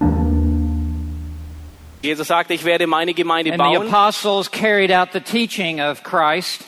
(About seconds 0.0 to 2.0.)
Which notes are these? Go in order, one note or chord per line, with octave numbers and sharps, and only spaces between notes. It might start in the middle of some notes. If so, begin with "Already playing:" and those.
D#2 E3 A#3 D4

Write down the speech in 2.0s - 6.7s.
Jesus sagte, ich werde meine Gemeinde And the bauen. apostles carried out the teaching of Christ.